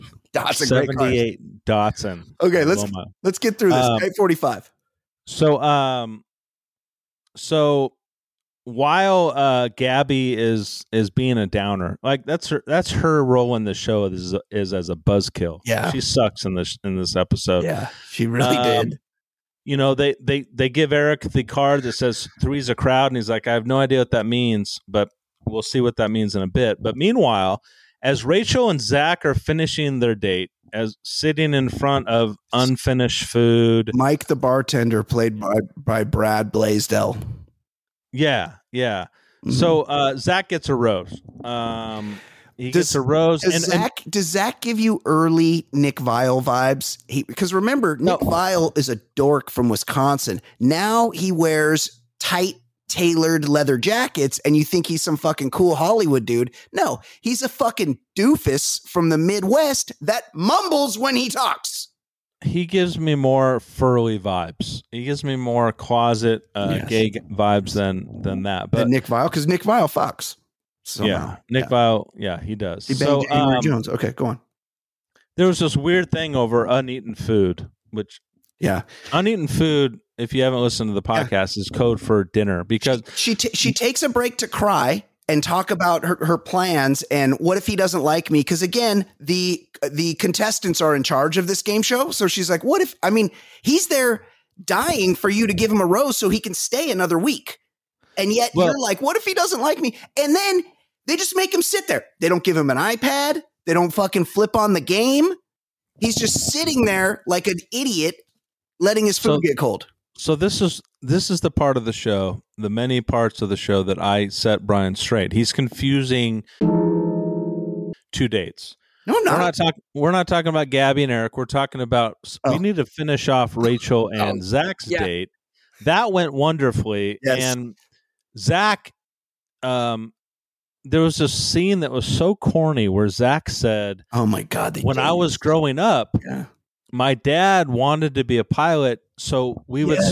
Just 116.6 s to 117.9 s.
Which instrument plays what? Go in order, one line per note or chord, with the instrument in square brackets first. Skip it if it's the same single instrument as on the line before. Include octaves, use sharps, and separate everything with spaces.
[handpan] E3 F3 G#3 D#4 A4